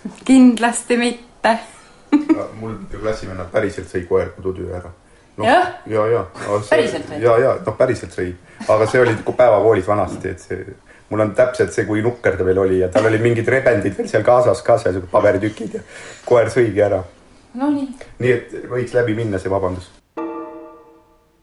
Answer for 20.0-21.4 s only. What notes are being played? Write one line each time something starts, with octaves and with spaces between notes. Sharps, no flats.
E4 A#4 D#5 A5 D6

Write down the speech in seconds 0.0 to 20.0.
kindlasti mitte mul klassimeenad päriselt sõi koer kodutöö ära no,. jah? ja, ja, ja. päriselt või? ja, ja noh, päriselt sõi, aga see oli päevakoolis vanasti, et see, mul on täpselt see, kui nukker ta veel oli ja tal olid mingid rebendid veel seal kaasas ka, seal paberitükid ja koer sõigi ära Nonii. nii et võiks läbi minna see vabandus.